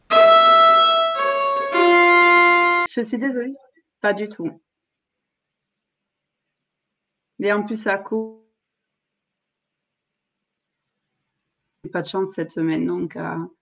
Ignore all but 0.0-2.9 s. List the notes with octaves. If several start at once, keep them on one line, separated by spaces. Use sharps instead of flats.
E5
C#5
F4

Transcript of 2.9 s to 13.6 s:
Je suis désolée. Pas du tout. Et en plus, ça coupe. Pas de chance cette semaine. Donc, euh,